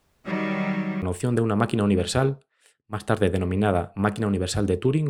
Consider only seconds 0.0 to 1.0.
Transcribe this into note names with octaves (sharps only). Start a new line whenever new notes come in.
D#3 F#3 G3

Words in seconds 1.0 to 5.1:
noción de una máquina universal, más tarde denominada máquina universal de Turing